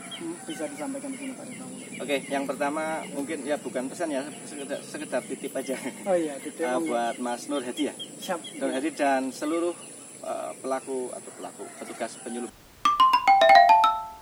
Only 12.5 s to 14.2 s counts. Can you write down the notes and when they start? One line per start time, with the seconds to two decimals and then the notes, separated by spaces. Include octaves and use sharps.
12.85 D6
13.00 C6
13.13 B5
13.28 G5
13.41 E5
13.49 G5
13.55 F5
13.69 A5
13.84 E6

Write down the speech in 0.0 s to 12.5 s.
bisa disampaikan di sini Pak. Oke, yang pertama mungkin ya bukan pesan ya, sekedar, sekedar titip aja Oh iya, gitu. Eh, buat Mas Nur Hadi ya. Siap. Nur Hadi dan seluruh eh, pelaku atau pelaku petugas penyuluh